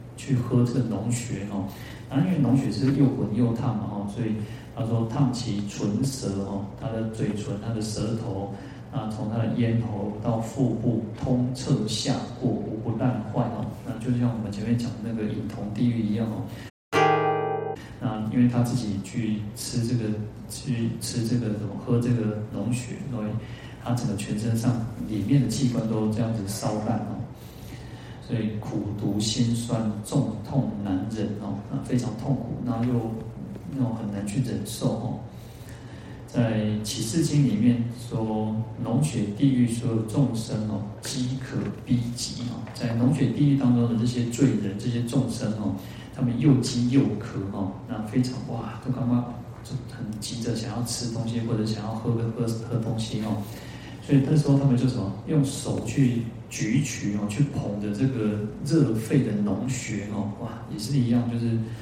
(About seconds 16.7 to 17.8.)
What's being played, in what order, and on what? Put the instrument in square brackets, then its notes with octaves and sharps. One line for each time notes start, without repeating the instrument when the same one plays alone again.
[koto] A2 D#3 G4 G#4